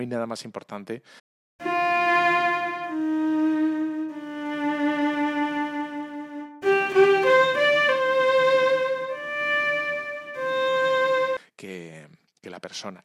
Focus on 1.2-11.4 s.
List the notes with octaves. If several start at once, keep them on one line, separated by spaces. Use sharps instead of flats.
F4
D#4
D4
G4
G4
C5
D5
C5
D5
C5